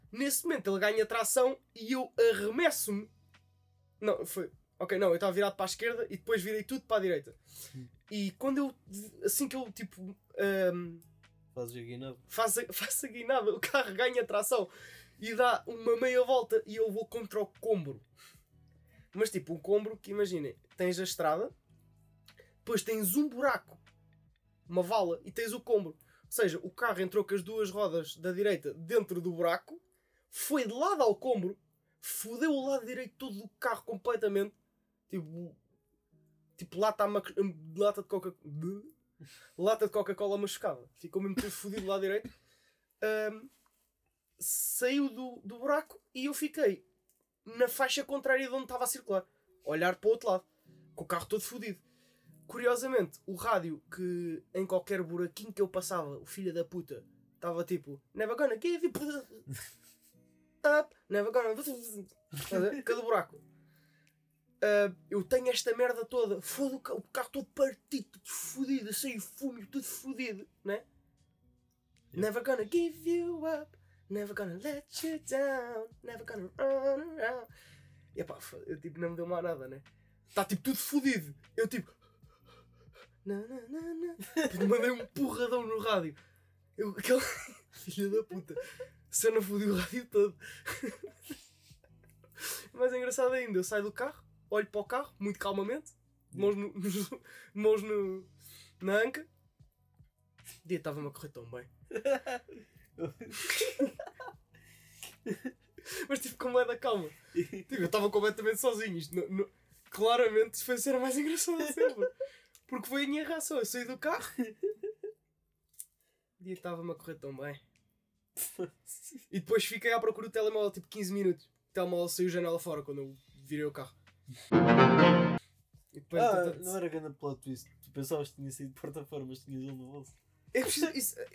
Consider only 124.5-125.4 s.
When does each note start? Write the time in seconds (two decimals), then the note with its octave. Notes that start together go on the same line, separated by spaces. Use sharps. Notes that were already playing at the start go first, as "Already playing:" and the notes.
124.52 F#2 A2 C#3 F3 A#3 F4
124.65 A#2
124.77 C3
124.97 D#3
125.00 F3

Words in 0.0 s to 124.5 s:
Nesse momento ele ganha tração e eu arremesso-me. Não, foi. Ok, não, eu estava virado para a esquerda e depois virei tudo para a direita. E quando eu. Assim que eu tipo. ahm, Fazes a guinada. faz a, faz a guinada, o carro ganha tração e dá uma meia volta e eu vou contra o combro. Mas tipo, um combro que imaginem, tens a estrada, depois tens um buraco, uma vala, e tens o combro. Ou seja, o carro entrou com as duas rodas da direita dentro do buraco, foi de lado ao combro, fodeu o lado direito todo do carro completamente. Tipo, tipo lata, lata de coca lata de Coca-Cola machucada. Ficou mesmo todo fodido do lado direito. Ahm, saiu do, do buraco e eu fiquei na faixa contrária de onde estava a circular. Olhar para o outro lado. Com o carro todo fodido. Curiosamente, o rádio que em qualquer buraquinho que eu passava, o filho da puta, estava tipo Never gonna give you up, never gonna. Cada buraco. Ah, eu tenho esta merda toda, foda o ca- o carro todo partido, todo fodido, cheio de fumo, tudo fodido, né? Never gonna give you up, never gonna let you down, never gonna run around. E epá, fo- eu tipo, não me deu mais nada, né? Está tipo tudo fodido. Eu tipo. Na, na, na, na. Tipo, Mandei um porradão no rádio. Eu, aquele. Filha da puta. Se eu não fodi o rádio todo. Mas é engraçado ainda, eu saio do carro, olho para o carro, muito calmamente, mãos, no, mãos no, na anca. O dia estava-me a correr tão bem. Mas tipo, como é da calma. Tipo, eu estava completamente sozinho. Isto não- não- claramente foi a cena mais engraçada sempre. Porque foi a minha reação. Eu saí do carro. O dia estava-me a correr tão bem. E depois fiquei à procura do telemóvel tipo 15 minutos. O telemóvel saiu janela fora quando eu virei o carro.